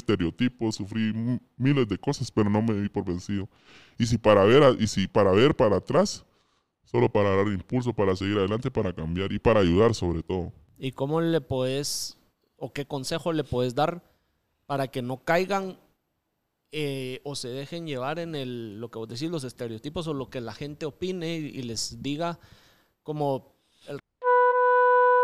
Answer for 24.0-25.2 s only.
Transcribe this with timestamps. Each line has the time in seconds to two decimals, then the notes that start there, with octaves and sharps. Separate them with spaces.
24.24 B4
24.53 B4